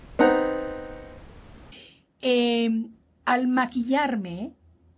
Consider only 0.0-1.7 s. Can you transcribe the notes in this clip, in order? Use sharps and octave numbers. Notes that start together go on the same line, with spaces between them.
B3 C4 D#4 F#5 A#5